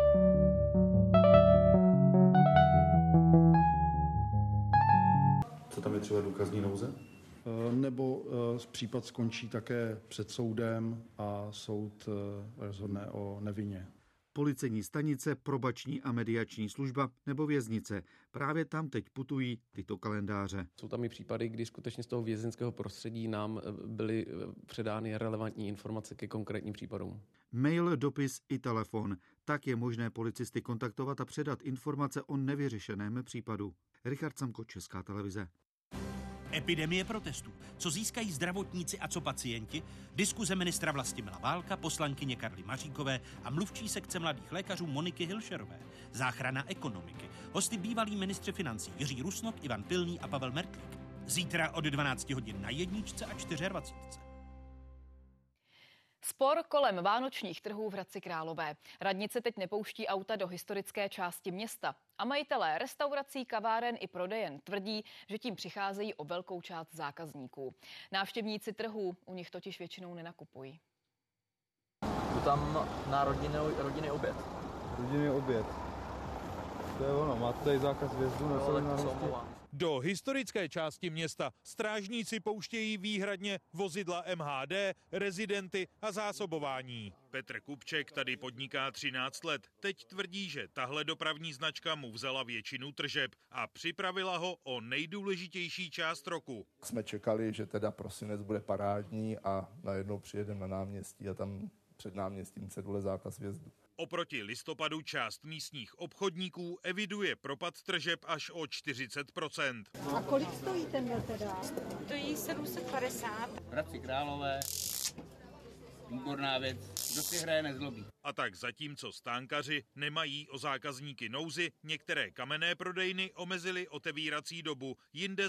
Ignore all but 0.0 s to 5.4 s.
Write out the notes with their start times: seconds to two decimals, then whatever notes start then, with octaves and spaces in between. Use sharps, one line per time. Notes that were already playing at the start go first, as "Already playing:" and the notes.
Already playing: D2 D5
0.14 F#3
0.34 D2
0.54 G#2
0.74 F#3
0.94 G#2
1.14 F#3 E5
1.24 D5
1.34 D2 E5
1.54 D2
1.74 F#3
1.93 C#3
2.14 F#3
2.34 D3 F#5
2.46 E5
2.53 E2 F#5
2.75 E2
2.94 E3
3.14 E3
3.34 E3
3.54 D2 G#5
3.74 D2
3.94 D2
4.14 G#2
4.34 G#2
4.54 G#2
4.73 C#3 G#5
4.81 A5
4.89 F#3 G#5
5.14 C#3